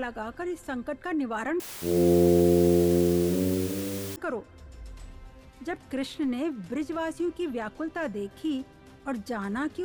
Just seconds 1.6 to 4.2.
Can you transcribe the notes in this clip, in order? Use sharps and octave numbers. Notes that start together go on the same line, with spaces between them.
F2
F#2
G2